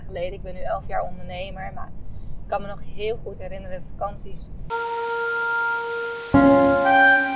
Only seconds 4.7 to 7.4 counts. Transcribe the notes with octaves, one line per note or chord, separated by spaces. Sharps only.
A#4
C#4 F4
G5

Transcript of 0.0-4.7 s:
geleden. Ik ben nu 11 jaar ondernemer, maar ik kan me nog heel goed herinneren vakanties